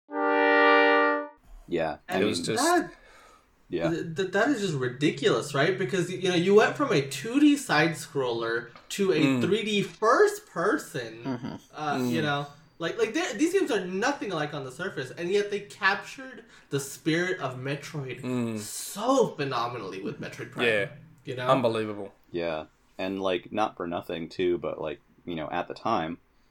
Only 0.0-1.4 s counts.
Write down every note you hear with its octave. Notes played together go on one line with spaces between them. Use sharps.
D4 G4 A#4